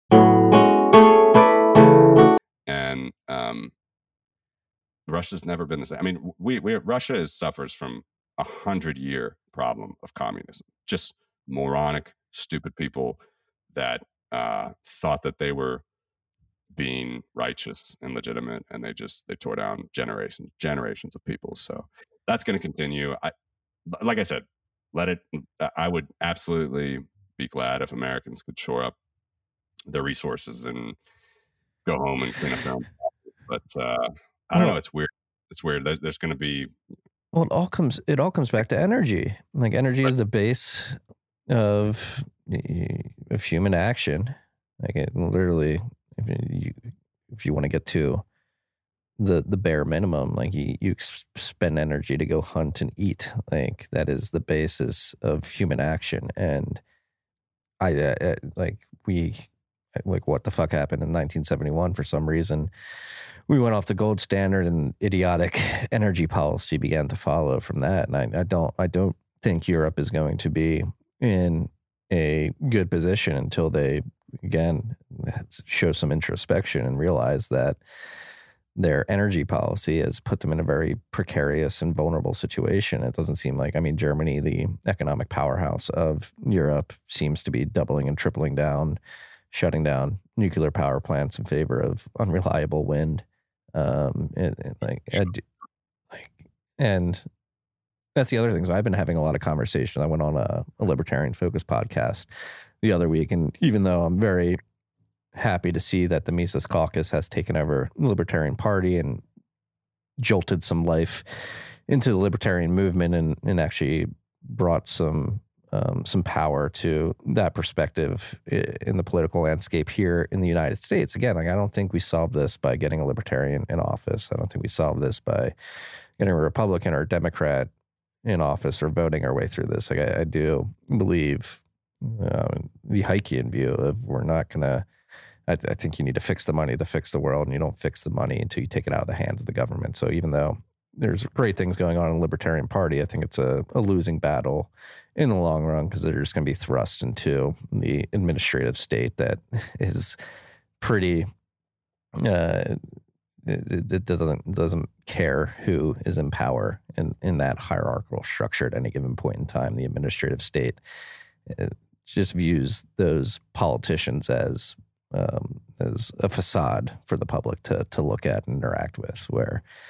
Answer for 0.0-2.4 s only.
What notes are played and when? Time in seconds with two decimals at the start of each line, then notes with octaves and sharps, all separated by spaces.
0.11 A2 F#3 B3
0.52 G#3 C#4 F#4
0.93 A3 C#4 G#4 C#5
1.34 A3 E4 B4 D5
1.75 C#3 E3 A3
2.16 A3 D4 F#4